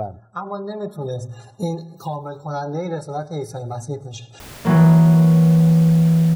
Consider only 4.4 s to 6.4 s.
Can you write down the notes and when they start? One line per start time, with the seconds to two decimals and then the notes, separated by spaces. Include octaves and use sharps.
4.65 E3 F#3 A#3